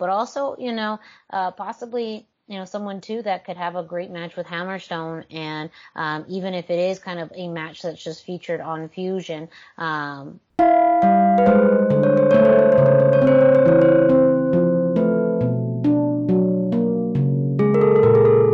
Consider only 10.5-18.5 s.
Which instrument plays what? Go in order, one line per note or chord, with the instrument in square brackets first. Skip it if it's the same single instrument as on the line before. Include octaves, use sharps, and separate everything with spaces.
[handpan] E4 [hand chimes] F5
[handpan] G3 [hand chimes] F5
[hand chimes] B4
[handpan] G#3 [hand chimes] C5
[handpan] D3 [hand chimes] C5
[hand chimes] C#5
C5
[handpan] A3 [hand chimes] C#5
[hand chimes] C5
C#5
C5
[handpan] C#3
[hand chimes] C#5
C5
C#5
[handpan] C4
[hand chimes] C5
C#5
C5
[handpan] E3 [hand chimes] C#5
[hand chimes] C5
[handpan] C4 [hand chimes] C5
[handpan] F3
[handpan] A3 [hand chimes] B4
[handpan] B2
D4
F#3
A#3
C#3
[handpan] G#3 [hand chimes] G#4
[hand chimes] A#4
A4
A4
[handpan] A#2 [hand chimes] A#4
[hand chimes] G#4
A4